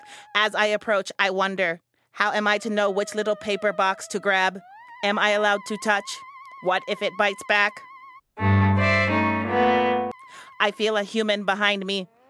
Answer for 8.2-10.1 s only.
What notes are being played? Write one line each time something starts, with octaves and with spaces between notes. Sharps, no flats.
G2 A3
C5 D5 E5
A3 C#4 D#4
A#2 A3 B3